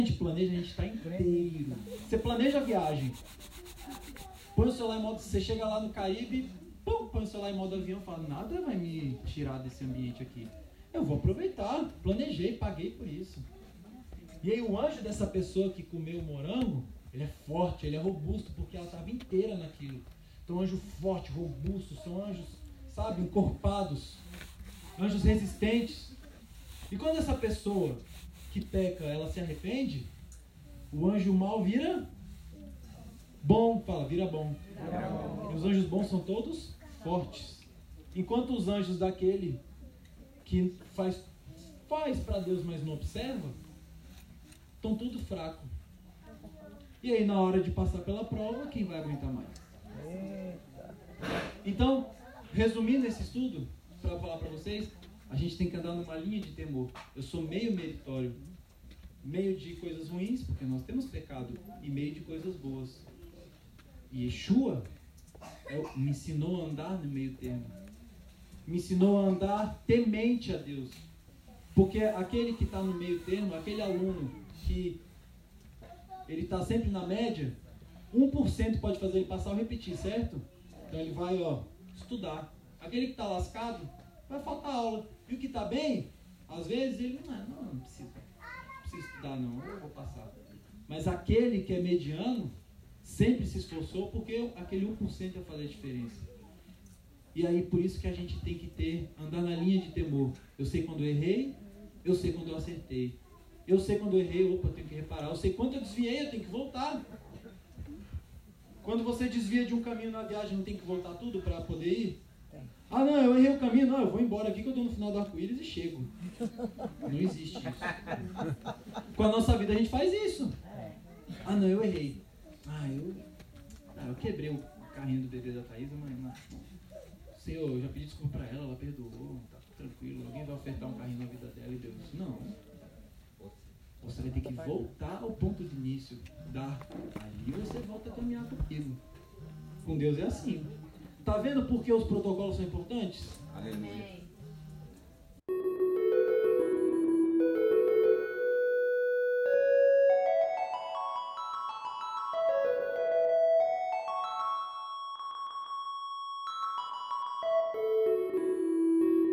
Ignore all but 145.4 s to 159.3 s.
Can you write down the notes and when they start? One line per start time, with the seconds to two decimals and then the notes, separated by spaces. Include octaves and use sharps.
145.49 F#4
145.64 F#4
145.80 F#4
145.96 A4
146.12 B4
146.28 A4
146.44 F#4
146.59 E4
146.76 E4
146.92 E4
147.08 E4
147.40 B4
147.55 A4
147.71 F#4
147.88 A4
148.04 B4
149.46 C#5
150.10 F#5
150.26 E5
150.41 F#5
150.57 A5
150.74 B5
150.95 C#6
151.16 B5
151.37 E6
151.53 C#6
151.69 A5
151.85 B5
152.01 E6
152.17 C#6
152.33 E5
152.49 C#5
152.65 B4
152.81 B4
152.96 E5
153.12 E5
153.29 E5
153.60 F#5
153.92 A5
154.08 C#6
154.24 E6
154.39 C#6
155.19 C#6
155.35 C#6
155.51 C#6
155.67 C#6
156.47 E6
156.63 C#6
156.78 B5
156.94 B5
157.11 C#6
157.26 C#6
157.43 E5
157.74 A4
158.06 F#4
158.33 F#4
158.37 E4
159.01 F#4